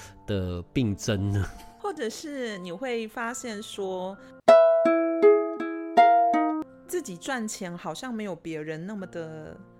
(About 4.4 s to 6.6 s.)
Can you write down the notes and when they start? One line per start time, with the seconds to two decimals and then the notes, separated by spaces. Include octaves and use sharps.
4.48 B4 E5
4.85 E4
5.22 G#4
5.60 E4
5.97 A#4 F5
6.33 D#4